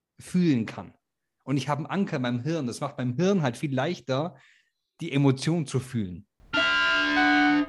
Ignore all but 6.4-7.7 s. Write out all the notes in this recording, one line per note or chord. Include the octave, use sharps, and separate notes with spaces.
D4 E5 F6
F#5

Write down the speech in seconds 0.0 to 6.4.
fühlen kann. Und ich habe einen Anker in meinem Hirn. Das macht meinem Hirn halt viel leichter, die Emotion zu fühlen.